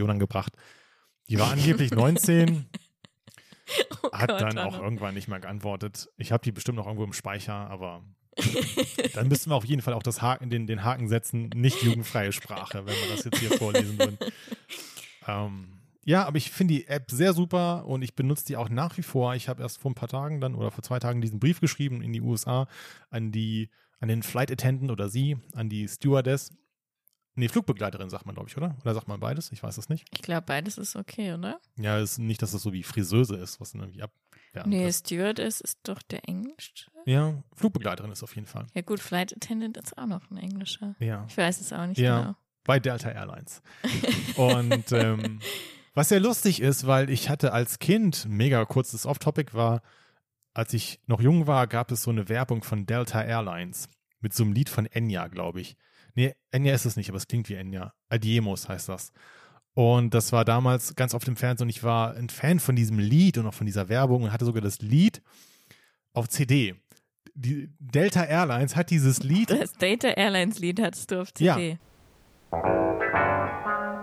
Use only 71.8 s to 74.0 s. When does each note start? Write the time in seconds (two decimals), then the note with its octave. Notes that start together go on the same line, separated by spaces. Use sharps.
72.53 E2
72.64 A1 F#2
73.00 G4 A4 B4 C#5 E5
73.13 E2 G2 D3 C#4 D4 F#4
73.47 G#5
73.65 G#3 C#5 D5 F5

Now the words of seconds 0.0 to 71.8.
unangebracht. Die war angeblich 19, hat Oh Gott, dann auch Arno. irgendwann nicht mehr geantwortet. Ich habe die bestimmt noch irgendwo im Speicher, aber dann müssten wir auf jeden Fall auch das Haken, den, den Haken setzen, nicht jugendfreie Sprache, wenn wir das jetzt hier vorlesen würden. Ähm, ja, aber ich finde die App sehr super und ich benutze die auch nach wie vor. Ich habe erst vor ein paar Tagen dann oder vor zwei Tagen diesen Brief geschrieben in die USA an die, an den Flight Attendant oder sie, an die Stewardess. Nee, Flugbegleiterin sagt man, glaube ich, oder? Oder sagt man beides? Ich weiß es nicht. Ich glaube, beides ist okay, oder? Ja, ist nicht, dass es so wie Friseuse ist, was dann irgendwie ab. Nee, Stewardess ist doch der Englisch. Ja, Flugbegleiterin ist auf jeden Fall. Ja gut, Flight Attendant ist auch noch ein Englischer. Ja. Ich weiß es auch nicht Ja. genau. bei Delta Airlines. Und ähm, was sehr lustig ist, weil ich hatte als Kind, mega kurzes Off-Topic war, als ich noch jung war, gab es so eine Werbung von Delta Airlines mit so einem Lied von Enya, glaube ich. Nee, Enya ist es nicht, aber es klingt wie Enya. Adiemos heißt das. Und das war damals ganz oft im Fernsehen und ich war ein Fan von diesem Lied und auch von dieser Werbung und hatte sogar das Lied auf CD. Die Delta Airlines hat dieses Lied Das Data Airlines Lied hattest du auf ja, CD.